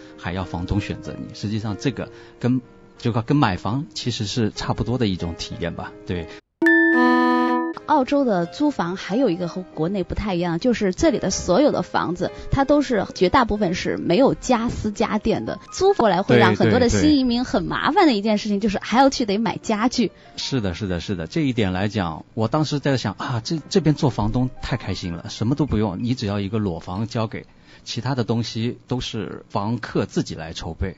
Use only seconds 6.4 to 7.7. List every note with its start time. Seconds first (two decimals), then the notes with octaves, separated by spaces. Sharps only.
6.62 E4 A6
6.94 B3